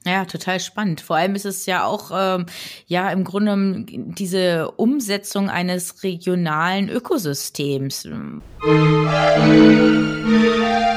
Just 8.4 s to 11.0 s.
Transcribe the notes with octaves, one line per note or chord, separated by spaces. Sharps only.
D#3 A4 C6 D#6
D5 E5 F5 G5 G#5
D#3 A3 D#4 B4 F#6 C#7
F6
A3 A#4 D#6 A6
F5 G5